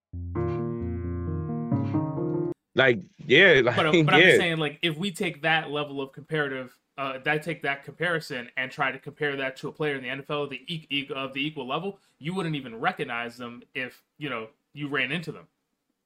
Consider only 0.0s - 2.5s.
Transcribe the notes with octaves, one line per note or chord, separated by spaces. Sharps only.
F2
A#2 D#3
A#3
F2
F2
D#3
A#3
G#2 C#3
D#3 D#4
D#3 F3
F3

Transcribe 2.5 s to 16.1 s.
Like, yeah, like, But, but I'm yeah, just saying, like, if we take that level of comparative, uh, that take that comparison and try to compare that to a player in the NFL the e- e- of the equal level, you wouldn't even recognize them if you know you ran into them.